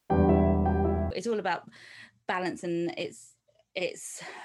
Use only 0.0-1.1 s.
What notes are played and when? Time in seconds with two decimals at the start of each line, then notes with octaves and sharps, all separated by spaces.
0.10 E1 E2 D3 G3 G4 G5
0.29 E4 E5
0.66 G4 G5
0.85 E4 E5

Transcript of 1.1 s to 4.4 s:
It's all about balance, and it's it's